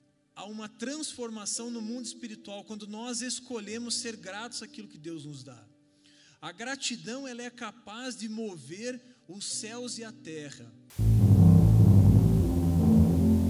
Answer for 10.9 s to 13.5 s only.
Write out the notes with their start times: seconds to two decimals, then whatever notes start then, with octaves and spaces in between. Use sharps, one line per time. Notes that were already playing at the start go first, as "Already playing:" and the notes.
10.99 A1
11.18 G2
11.39 E3
11.59 A1
11.79 G2
11.99 A1
12.19 E3
12.39 F2
12.59 E3
12.79 A3
12.99 F2
13.20 A3